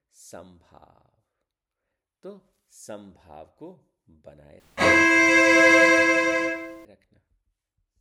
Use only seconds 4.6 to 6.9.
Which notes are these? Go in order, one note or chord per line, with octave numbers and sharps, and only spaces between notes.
E4 C5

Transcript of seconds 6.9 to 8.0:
रखना।